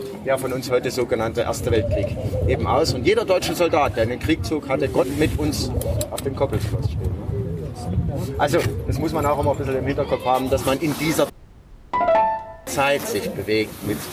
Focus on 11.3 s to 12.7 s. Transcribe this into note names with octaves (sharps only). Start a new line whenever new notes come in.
B5
F5
E5
A5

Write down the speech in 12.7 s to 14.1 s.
Zeit sich bewegt mit